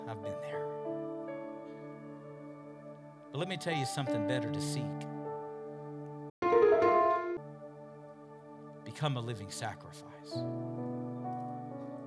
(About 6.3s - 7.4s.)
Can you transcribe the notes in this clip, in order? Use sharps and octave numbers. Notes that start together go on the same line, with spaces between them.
F4
A#4
G#4
E5
F4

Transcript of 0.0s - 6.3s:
I've been there. But let me tell you something better to seek